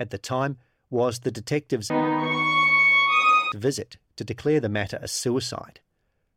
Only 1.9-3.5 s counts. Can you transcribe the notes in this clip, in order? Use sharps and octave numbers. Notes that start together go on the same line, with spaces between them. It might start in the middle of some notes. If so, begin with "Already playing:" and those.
Already playing: D#3 B3 D#4
C#6
D#6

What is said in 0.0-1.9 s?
at the time was the detective's